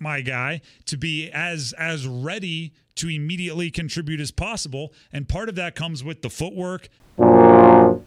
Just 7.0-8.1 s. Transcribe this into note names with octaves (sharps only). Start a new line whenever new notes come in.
F#2 A#2 F3 D4